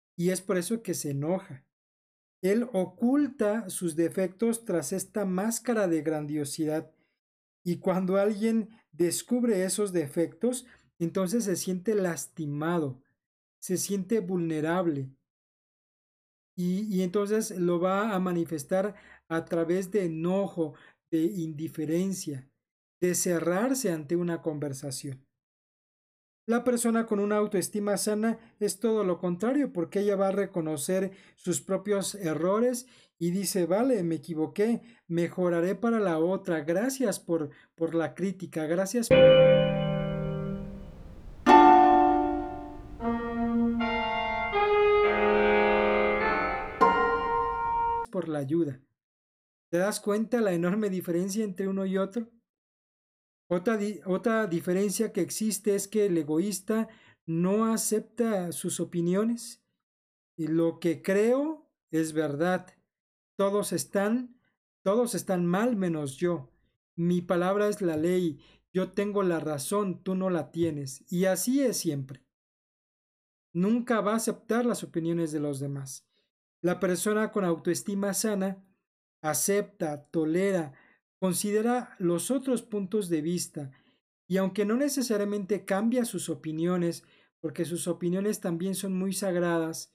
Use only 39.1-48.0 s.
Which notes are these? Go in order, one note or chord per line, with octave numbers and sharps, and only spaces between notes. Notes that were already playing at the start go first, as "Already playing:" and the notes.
D#3 G3 B4 C5
D4 F4 F#4 A5
A#3
A3 A#4 F5
G#4
F#2 F3 G3 G#3
G2 D#3 F3 F#3 A4
A#4 C6